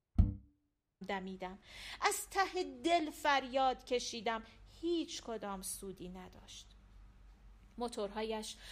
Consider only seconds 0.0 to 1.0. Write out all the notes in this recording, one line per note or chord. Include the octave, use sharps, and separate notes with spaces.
G2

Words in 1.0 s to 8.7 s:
دمیدم. از ته دل فریاد کشیدم. هیچ کدام سودی نداشت. موتورهایش